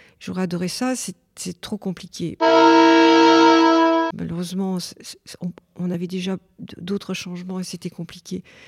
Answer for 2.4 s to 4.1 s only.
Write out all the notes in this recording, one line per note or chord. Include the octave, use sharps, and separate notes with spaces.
E4 A#4